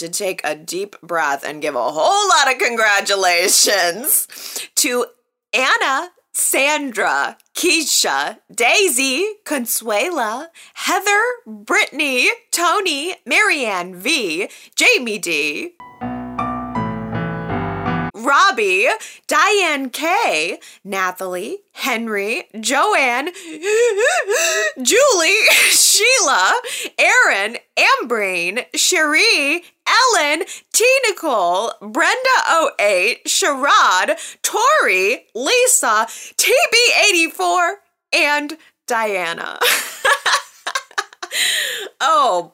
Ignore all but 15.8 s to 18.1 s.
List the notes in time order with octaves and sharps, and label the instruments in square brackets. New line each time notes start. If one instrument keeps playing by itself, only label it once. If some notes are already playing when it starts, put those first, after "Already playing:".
Already playing: [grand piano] B5
B1 B2 B3
B1 B2 B3 D6
B1 A2 E3 A3 B5
B1 A2 E3 A3
G1 G2 E3 B3
E3 B3 D6